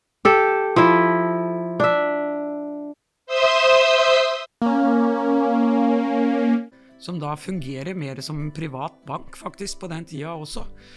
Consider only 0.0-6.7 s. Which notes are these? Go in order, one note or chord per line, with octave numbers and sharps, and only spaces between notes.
G4 A4
F3 E4
D4 E5
C5 E5 C6 D#6 E6
A#3 C#4